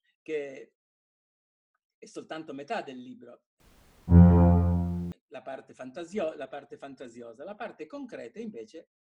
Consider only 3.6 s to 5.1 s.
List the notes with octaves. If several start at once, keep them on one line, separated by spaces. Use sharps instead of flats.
F2